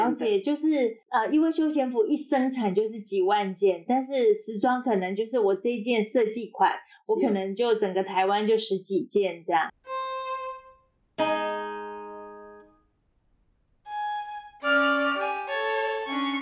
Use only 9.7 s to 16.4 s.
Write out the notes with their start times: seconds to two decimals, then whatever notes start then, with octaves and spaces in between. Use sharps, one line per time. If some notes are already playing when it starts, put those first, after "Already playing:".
9.87 C5
11.18 G#3 D#4
13.88 G#5
14.63 C#4 D5 F6
15.17 G4 G#5
15.48 A4 C#5 A5
16.07 C#4 D4 C#6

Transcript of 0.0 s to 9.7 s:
了解，就是呃，因为休闲服一生产就是几万件，但是时装可能就是我这一件设计款，我可能就整个台湾就十几件这样。